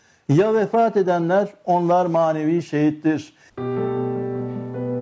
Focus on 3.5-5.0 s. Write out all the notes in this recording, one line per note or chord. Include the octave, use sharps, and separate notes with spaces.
B2 G4
G3 A3 A4
B2
G3
B2
G3
B2 B3 B4